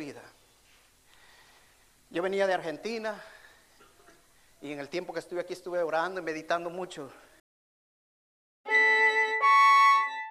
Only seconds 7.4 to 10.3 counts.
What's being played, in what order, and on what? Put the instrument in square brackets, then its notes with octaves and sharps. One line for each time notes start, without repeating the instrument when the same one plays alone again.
[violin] A4 B6
[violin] A5 B6 [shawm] C#6